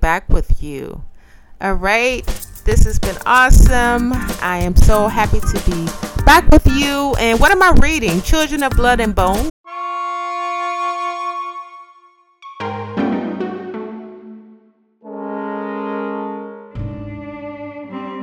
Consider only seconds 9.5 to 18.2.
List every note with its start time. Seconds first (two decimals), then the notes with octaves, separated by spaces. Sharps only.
9.67 F4 C#6
12.42 C#6
12.60 G#2 A#4 G5 G#5 C6
12.97 G3 A3 B3 C#4 F4 G5
13.12 D#4
13.40 F#4
13.74 A3
15.04 G#3 C#4 A4 A#4
16.75 G#2 C#4 D4
17.88 G3 C4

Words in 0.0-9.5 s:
back with you. All right. This has been awesome. I am so happy to be back with you. And what am I reading? Children of Blood and Bone